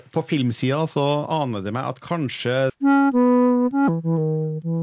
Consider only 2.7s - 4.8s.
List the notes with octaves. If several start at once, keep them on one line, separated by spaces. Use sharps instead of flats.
C#4
B3
C#4
E3
E3
D#3
E3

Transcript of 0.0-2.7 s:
Eh, På filmsida så aner det meg at kanskje